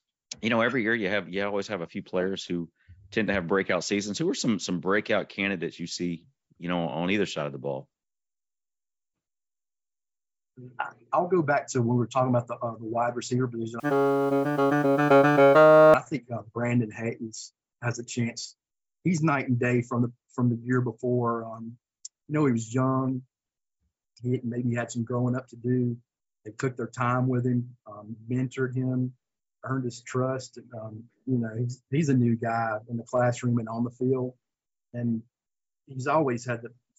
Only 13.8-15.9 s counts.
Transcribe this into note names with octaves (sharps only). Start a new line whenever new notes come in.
D3
C#3
C#3
D3
C#3
D3
C#3
D3
C#3
D3
C#3
D#3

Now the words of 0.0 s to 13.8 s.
you know every year you have you always have a few players who tend to have breakout seasons who are some some breakout candidates you see you know on either side of the ball. I'll go back to when we were talking about the, uh, the wide receiver position.